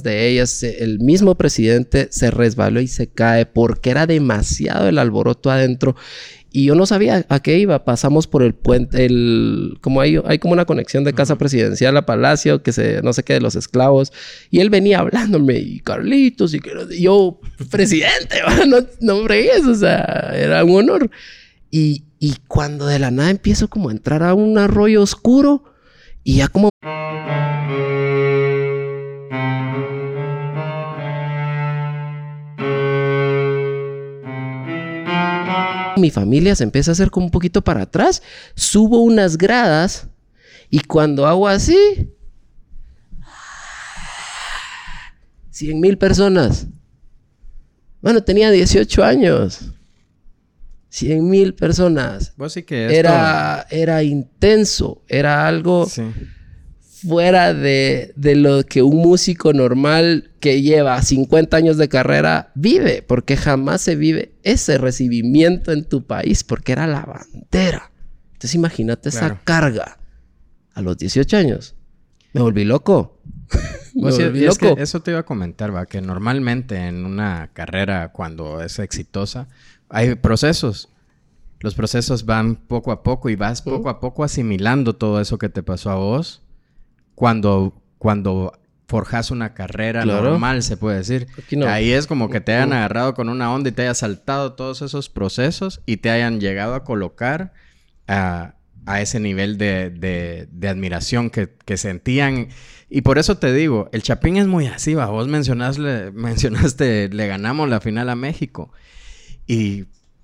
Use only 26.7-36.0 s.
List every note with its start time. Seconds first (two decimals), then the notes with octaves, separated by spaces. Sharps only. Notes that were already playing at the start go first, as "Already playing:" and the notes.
26.84 D#3
27.25 D3
27.66 C#3
29.31 C3
29.71 C#3
30.13 D3
30.54 D#3
30.95 D3
32.59 C#3
34.24 C3
34.65 E3
35.06 F3
35.46 F#3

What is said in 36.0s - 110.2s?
mi familia se empieza a hacer como un poquito para atrás, subo unas gradas, y cuando hago así, 100 mil personas. Bueno, tenía 18 años. 100 mil personas. Vos sí que Era, era intenso. Era algo Sí. Fuera de, de lo que un músico normal que lleva 50 años de carrera vive. Porque jamás se vive ese recibimiento en tu país. Porque era la bandera. Entonces imagínate esa carga. A los 18 años. Me volví loco. Me volví es que loco. eso te iba a comentar, va, que normalmente en una carrera, cuando es exitosa, hay procesos. Los procesos van poco a poco y vas poco a poco asimilando todo eso que te pasó a vos cuando, cuando forjas una carrera Claro. normal, se puede decir. No. Ahí es como que te hayan agarrado con una onda y te hayan saltado todos esos procesos y te hayan llegado a colocar a, a ese nivel de, de- de admiración que, que sentían. Y por eso te digo, el Chapín es muy así, va. Vos mencionaste, mencionaste, le ganamos la final a México. Y